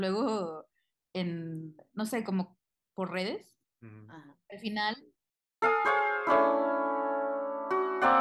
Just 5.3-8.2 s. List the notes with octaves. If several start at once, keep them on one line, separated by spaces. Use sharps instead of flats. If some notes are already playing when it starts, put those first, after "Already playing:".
A4 F5 G#5 D#6
G#4 C5 C#5 F5
A3 C#4 D4 E4
F#4
A#3 C4 D5 F#5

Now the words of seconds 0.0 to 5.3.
luego en, no sé, como por redes. Al final